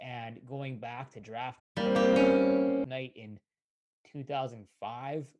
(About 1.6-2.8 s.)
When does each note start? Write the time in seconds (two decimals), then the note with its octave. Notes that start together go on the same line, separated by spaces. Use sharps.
1.77 G3 A#3
1.86 C4
1.95 A#3 G4
2.03 C4
2.12 A#3 C#4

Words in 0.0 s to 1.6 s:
and going back to draft